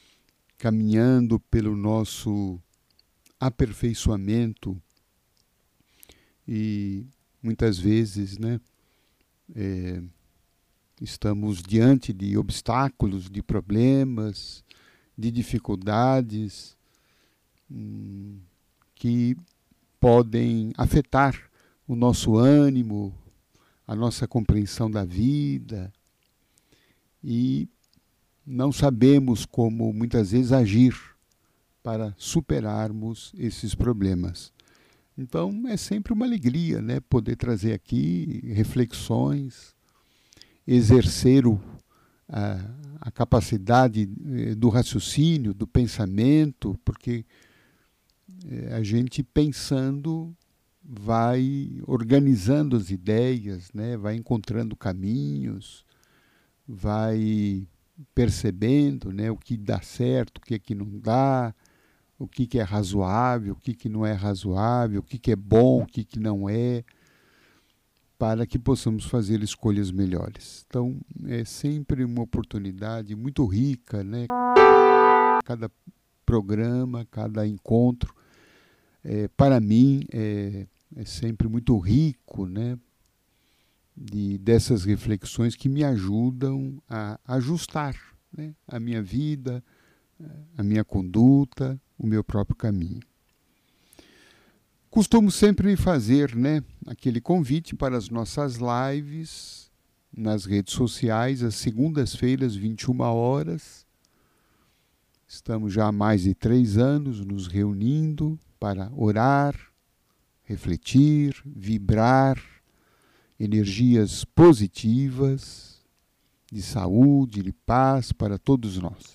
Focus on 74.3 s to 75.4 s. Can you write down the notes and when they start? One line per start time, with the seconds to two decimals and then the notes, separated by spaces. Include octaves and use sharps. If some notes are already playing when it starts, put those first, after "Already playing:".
Already playing: B3
74.56 G4 A4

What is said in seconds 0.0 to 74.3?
caminhando pelo nosso aperfeiçoamento. E muitas vezes, né, é, estamos diante de obstáculos, de problemas, de dificuldades hum, que podem afetar o nosso ânimo, a nossa compreensão da vida e não sabemos como muitas vezes agir para superarmos esses problemas. Então é sempre uma alegria, né, poder trazer aqui reflexões, exercer o, a, a capacidade eh, do raciocínio, do pensamento, porque a gente pensando vai organizando as ideias, né? vai encontrando caminhos, vai percebendo né? o que dá certo, o que, é que não dá, o que, que é razoável, o que, que não é razoável, o que, que é bom, o que, que não é, para que possamos fazer escolhas melhores. Então, é sempre uma oportunidade muito rica, né?